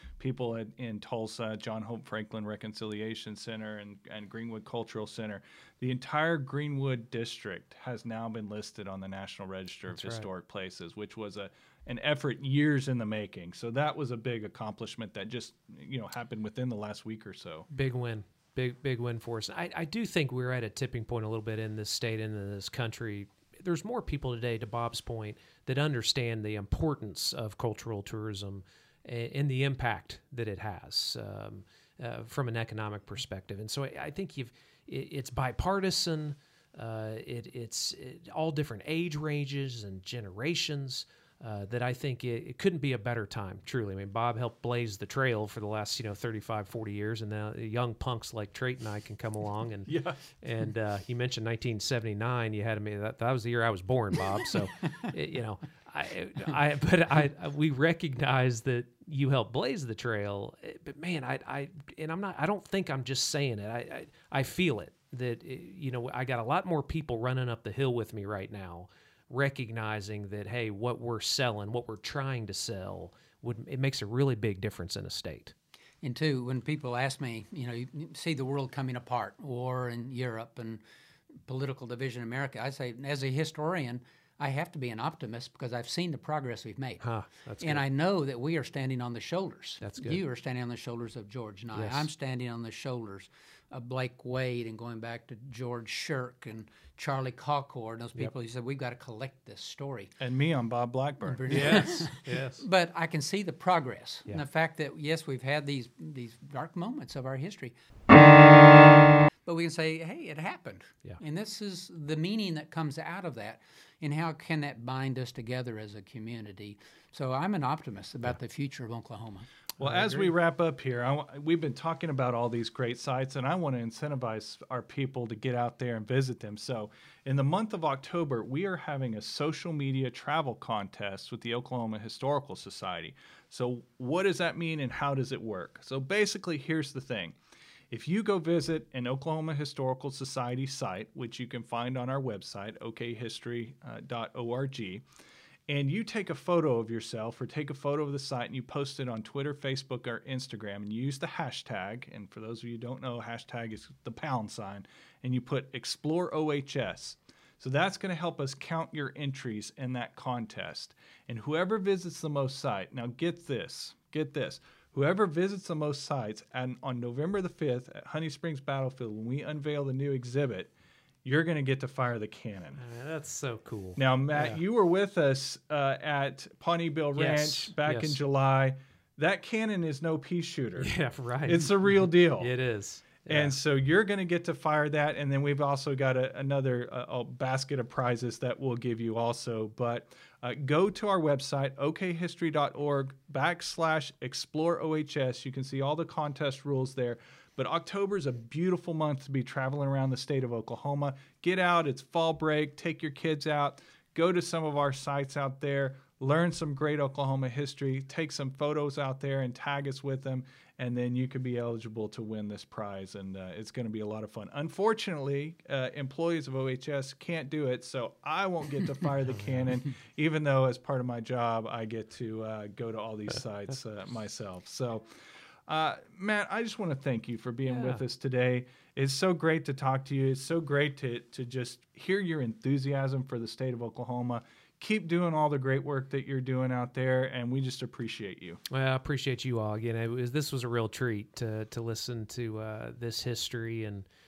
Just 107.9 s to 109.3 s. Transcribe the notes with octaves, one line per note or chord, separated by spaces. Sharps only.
D3 D#3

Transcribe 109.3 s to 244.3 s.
but we can say, hey, it happened. Yeah. And this is the meaning that comes out of that, and how can that bind us together as a community? So I'm an optimist about the future of Oklahoma. Well, as we wrap up here, I w- we've been talking about all these great sites, and I want to incentivize our people to get out there and visit them. So, in the month of October, we are having a social media travel contest with the Oklahoma Historical Society. So, what does that mean and how does it work? So, basically, here's the thing. If you go visit an Oklahoma Historical Society site, which you can find on our website, okhistory.org, uh, and you take a photo of yourself or take a photo of the site and you post it on Twitter, Facebook, or Instagram and you use the hashtag. And for those of you who don't know, hashtag is the pound sign, and you put Explore OHS. So that's going to help us count your entries in that contest. And whoever visits the most site, now get this, get this. Whoever visits the most sites and on November the 5th at Honey Springs Battlefield, when we unveil the new exhibit, you're going to get to fire the cannon. Uh, that's so cool. Now, Matt, Yeah. you were with us uh, at Pawnee Bill Ranch Yes, back in. July. That cannon is no pea shooter. Yeah, right. It's a real deal. it is. And so you're going to get to fire that. And then we've also got a, another uh, a basket of prizes that we'll give you also. But uh, go to our website, okhistory.org backslash explore OHS. You can see all the contest rules there. But October is a beautiful month to be traveling around the state of Oklahoma. Get out, it's fall break, take your kids out, go to some of our sites out there, learn some great Oklahoma history, take some photos out there and tag us with them, and then you could be eligible to win this prize. And uh, it's going to be a lot of fun. Unfortunately, uh, employees of OHS can't do it, so I won't get to fire the cannon, even though as part of my job, I get to uh, go to all these sites uh, myself. So. Uh, Matt, I just want to thank you for being Yeah. with us today. It's so great to talk to you. It's so great to to just hear your enthusiasm for the state of Oklahoma. Keep doing all the great work that you're doing out there, and we just appreciate you. Well, I appreciate you all again. It was this was a real treat to to listen to uh, this history and